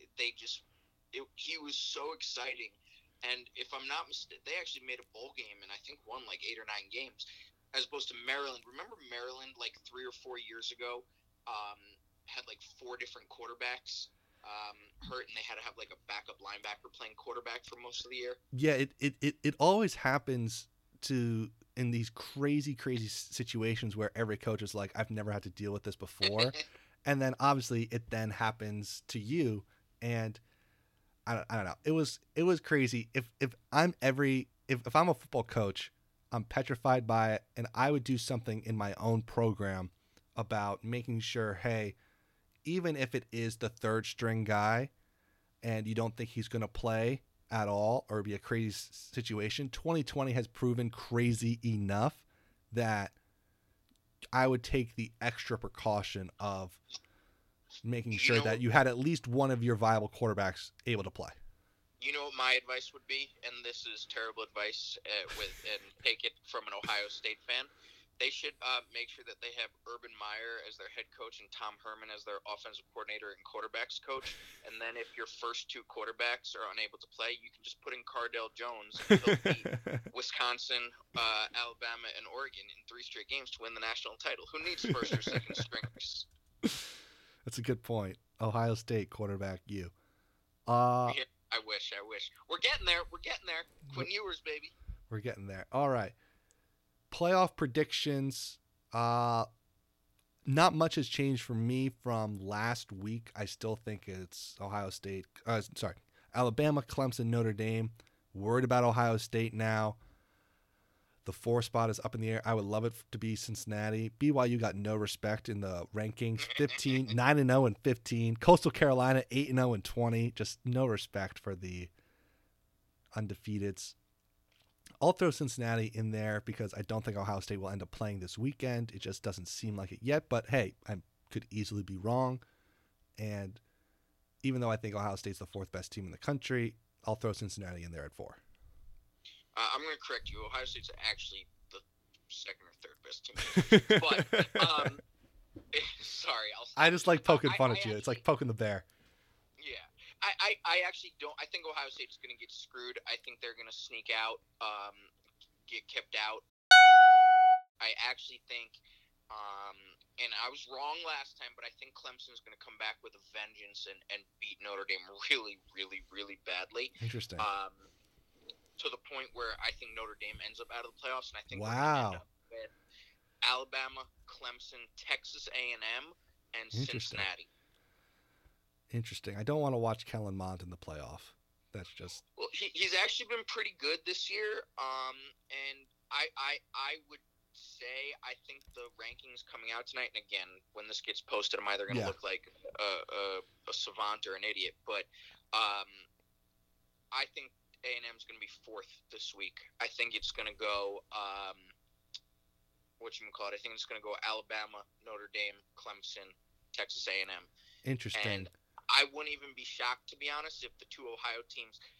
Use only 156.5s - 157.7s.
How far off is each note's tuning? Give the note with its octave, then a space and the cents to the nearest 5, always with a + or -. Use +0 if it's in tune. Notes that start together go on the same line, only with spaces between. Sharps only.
F#5 +5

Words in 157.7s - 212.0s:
I actually think, um, and I was wrong last time, but I think Clemson's going to come back with a vengeance and, and beat Notre Dame really, really, really badly. Interesting. Um, to the point where I think Notre Dame ends up out of the playoffs, and I think Wow. end up with Alabama, Clemson, Texas A&M, and Cincinnati. Interesting. I don't want to watch Kellen Mond in the playoff. That's just Well, he, he's actually been pretty good this year. Um, and I, I, I would say I think the rankings coming out tonight, and again, when this gets posted, I'm either going to Yeah. look like a, a, a savant or an idiot. But um, I think A and M is going to be fourth this week. I think it's going to go. Um, what you call it? I think it's going to go Alabama, Notre Dame, Clemson, Texas A and M. interesting. And I wouldn't even be shocked, to be honest, if the two Ohio teams